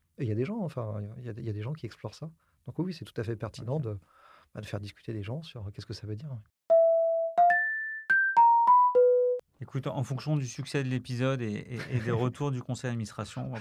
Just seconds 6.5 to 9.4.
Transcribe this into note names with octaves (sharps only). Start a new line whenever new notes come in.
E5
F5
A6
G6
A#5
B5
B4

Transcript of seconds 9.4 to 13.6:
Écoute, en fonction du succès de l'épisode et, des retours du conseil d'administration, on va